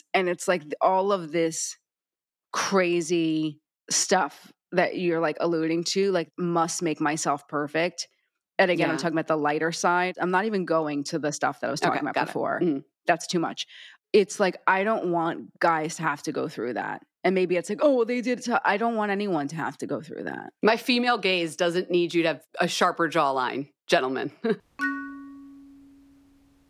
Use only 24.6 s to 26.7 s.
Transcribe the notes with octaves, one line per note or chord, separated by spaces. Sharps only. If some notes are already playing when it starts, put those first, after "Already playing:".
C#4 F#6 A#6